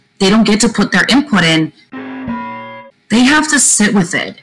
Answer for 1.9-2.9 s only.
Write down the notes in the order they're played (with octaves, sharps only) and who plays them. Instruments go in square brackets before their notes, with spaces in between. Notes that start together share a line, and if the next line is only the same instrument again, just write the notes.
[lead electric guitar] C4 G#4
[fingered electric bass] A#3 [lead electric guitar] C#5 B5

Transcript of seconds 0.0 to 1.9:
They don't get to put their input in.